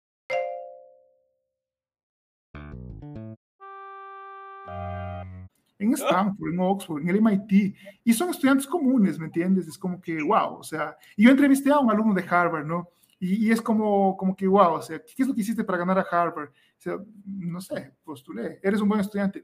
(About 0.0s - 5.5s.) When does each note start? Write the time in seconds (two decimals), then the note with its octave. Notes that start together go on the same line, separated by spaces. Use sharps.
0.30 C5 D5 F5
2.54 D2
2.72 B1
2.90 G#1
3.02 D3
3.15 A2
3.61 G4
4.68 F#2 D#5 F5 G5